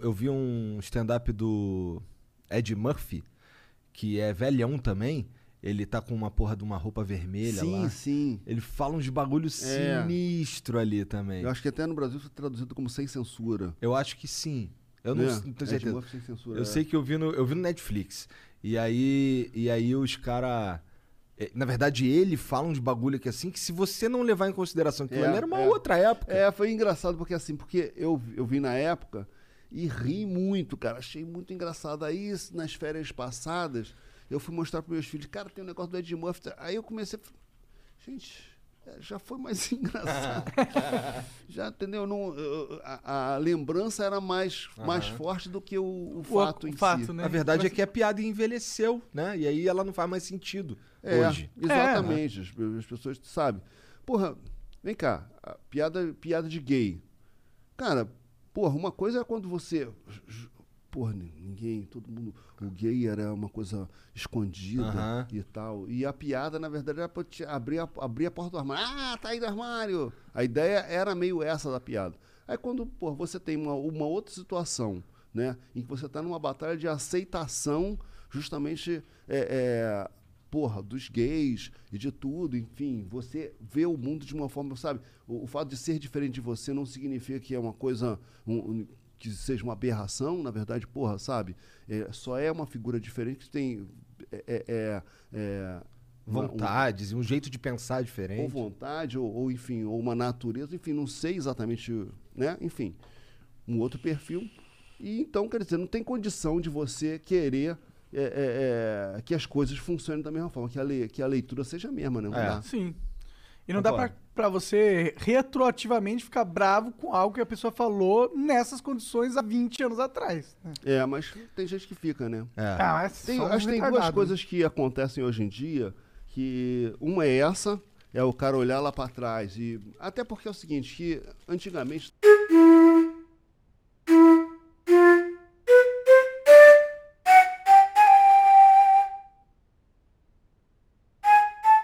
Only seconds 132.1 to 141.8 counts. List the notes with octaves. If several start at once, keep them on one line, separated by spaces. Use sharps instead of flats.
G#4
E4
E4
F4
B4
C5
D5
F#5
G5
G#5
G5
G#5
A5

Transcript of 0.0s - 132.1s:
Eu vi um stand-up do Ed Murphy, que é velhão também. Ele tá com uma porra de uma roupa vermelha Sim, lá. sim. Ele fala uns bagulho É. sinistro ali também. Eu acho que até no Brasil foi traduzido como sem censura. Eu acho que sim. Eu não, Né? não tenho Ed certeza. Sem censura, eu é. sei que eu vi no, eu vi no Netflix. E aí, e aí os cara eh, na verdade, ele fala uns bagulho que assim, que se você não levar em consideração que ali era uma outra época. É, foi engraçado porque assim, porque eu, eu vi na época e ri muito, cara. Achei muito engraçado. Aí, nas férias passadas, eu fui mostrar para meus filhos, cara, tem um negócio do Ed Murphy. Aí eu comecei a falar, gente, é, já foi mais engraçado. já, entendeu? Não, a, a lembrança era mais, mais Aham. forte do que o, o fato em si. A verdade é que a piada envelheceu, né? E aí ela não faz mais sentido É, hoje. exatamente. As, as pessoas sabem. Porra, vem cá, a piada, piada de gay. Cara, porra, uma coisa é quando você. Porra, ni- ninguém, todo mundo. O gay era uma coisa escondida e tal. E a piada, na verdade, era pra te abrir a, abrir a porta do armário. Ah, tá aí do armário! A ideia era meio essa da piada. Aí quando, porra, você tem uma, uma outra situação, né? Em que você tá numa batalha de aceitação, justamente. É, é, porra, dos gays e de tudo, enfim, você vê o mundo de uma forma, sabe? O, o fato de ser diferente de você não significa que é uma coisa um- um- que seja uma aberração, na verdade, porra, sabe? É, só é uma figura diferente que tem é, é, é, é, uma- um- Vontades, um jeito de pensar diferente. ou vontade, ou, ou, enfim, ou uma natureza, enfim, não sei exatamente, né? Enfim, um outro perfil. E então, quer dizer, não tem condição de você querer é, é, é, que as coisas funcionem da mesma forma, que a, le- que a leitura seja a mesma, né? Não dá. Sim. E não dá pra, pra você retroativamente ficar bravo com algo que a pessoa falou nessas condições há 20 anos atrás. né? É, mas tem gente que fica, né? Ah, mas tem, acho que tem duas coisas que acontecem hoje em dia, que uma é essa, é o cara olhar lá para trás e até porque é o seguinte, que antigamente